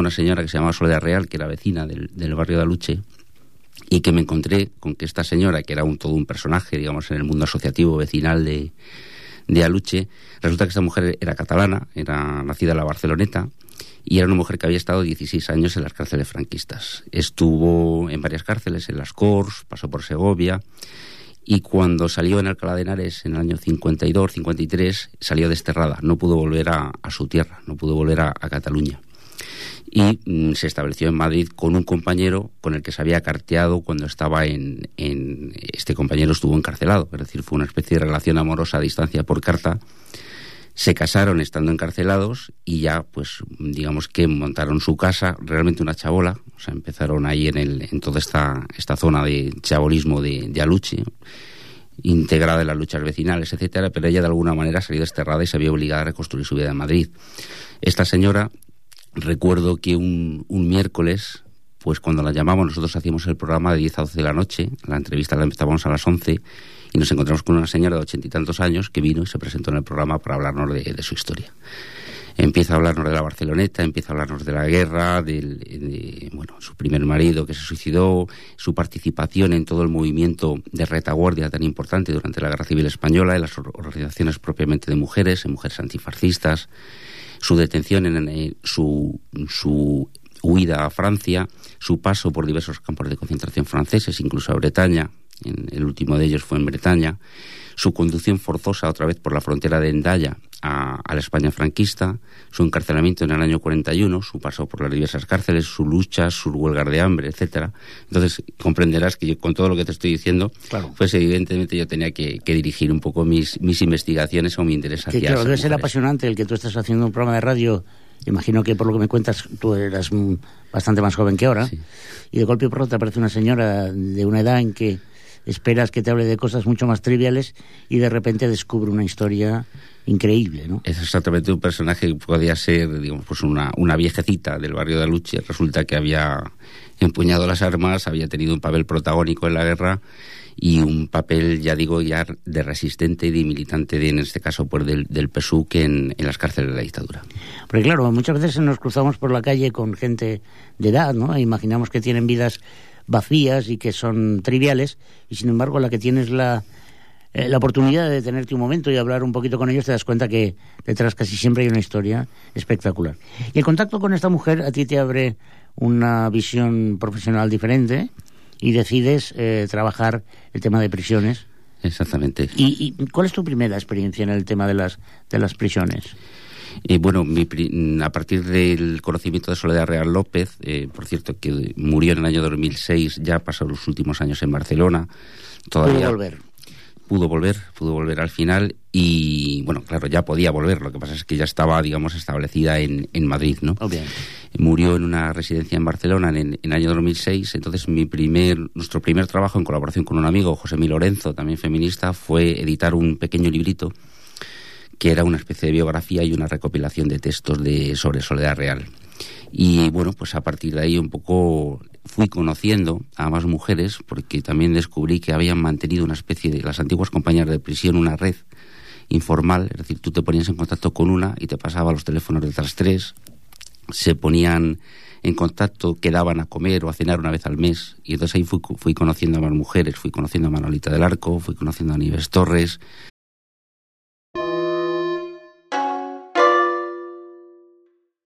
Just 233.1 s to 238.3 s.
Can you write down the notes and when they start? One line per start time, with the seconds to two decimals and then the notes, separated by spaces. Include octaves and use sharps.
234.35 E3 F4 D#5
235.72 C#4 F#4
236.35 F4 B4 D5